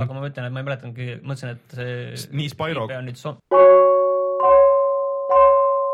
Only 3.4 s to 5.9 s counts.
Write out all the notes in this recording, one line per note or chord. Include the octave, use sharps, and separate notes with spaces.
F#4 C#5 G#5 C#6
C#5 F#5 C6
C#5 F#5 C6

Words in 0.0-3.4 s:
-hmm. aga ma mõtlen, et ma ei mäletanudki, mõtlesin, et see nii Spyro, on nüüd So-